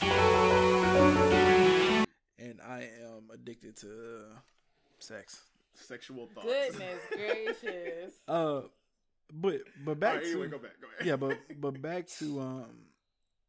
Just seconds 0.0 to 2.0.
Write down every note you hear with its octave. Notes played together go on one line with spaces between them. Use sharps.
F#3 G4
B4
A4
A4
B4
F#4
C#4
D4
A4
G3 F#4
F#3
E3
G3
A3